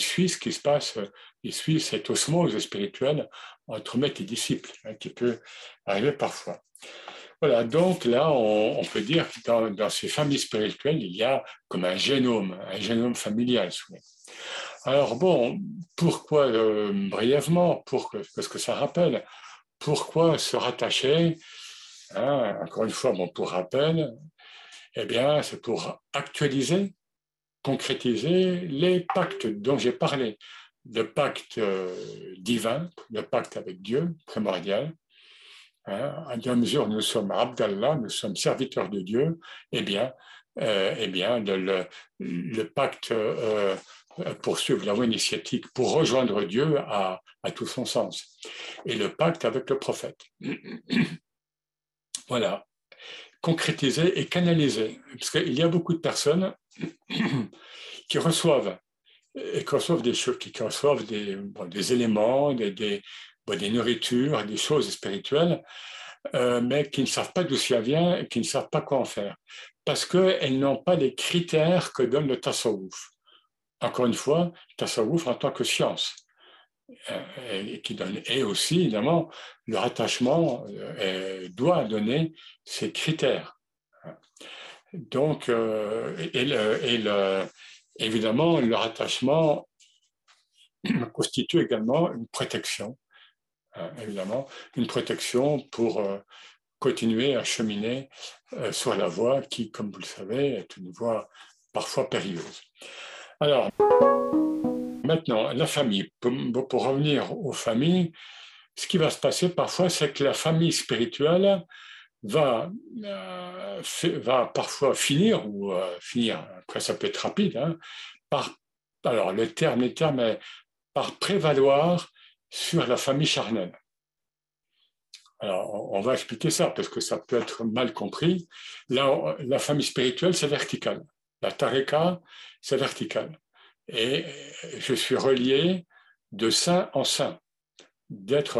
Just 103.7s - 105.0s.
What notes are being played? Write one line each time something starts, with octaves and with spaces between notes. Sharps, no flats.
G#4
B4
B3 C#5
D#4
B3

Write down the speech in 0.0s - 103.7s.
suit ce qui se passe, il suit cette osmose spirituelle entre maître et disciple, hein, qui peut arriver parfois. Voilà, donc là, on, peut dire que dans, ces familles spirituelles, il y a comme un génome, un génome familial. Alors bon, pourquoi, euh, brièvement, pour, parce que ça rappelle, pourquoi se rattacher hein, Encore une fois, bon, pour rappel, eh bien, c'est pour actualiser, concrétiser les pactes dont j'ai parlé. Le pacte euh, divin, le pacte avec Dieu, primordial, À mesure nous sommes Abdallah, nous sommes serviteurs de Dieu, eh bien, euh, eh bien le, pacte euh, pour suivre la voie initiatique, pour rejoindre Dieu a, tout son sens. Et le pacte avec le prophète. voilà. Concrétiser et canaliser. Parce qu'il y a beaucoup de personnes qui reçoivent, et qui reçoivent des choses, qui reçoivent des, éléments, des, des nourritures, des choses spirituelles, euh, mais qui ne savent pas d'où ça vient et qui ne savent pas quoi en faire, parce qu'elles n'ont pas les critères que donne le tasawwuf. Encore une fois, tasawwuf en tant que science, euh, et, qui donne, et aussi, évidemment, le rattachement euh, doit donner ses critères. Donc, le, évidemment, le rattachement constitue également une protection évidemment, une protection pour euh, continuer à cheminer euh, sur la voie qui, comme vous le savez, est une voie parfois périlleuse. Alors